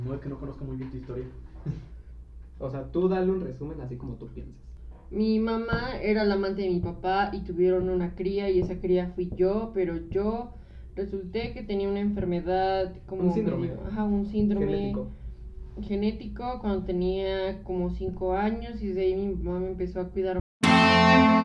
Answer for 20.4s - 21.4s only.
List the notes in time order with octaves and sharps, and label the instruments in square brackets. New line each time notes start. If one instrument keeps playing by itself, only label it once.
[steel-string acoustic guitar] F2 [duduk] A3 [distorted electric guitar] C4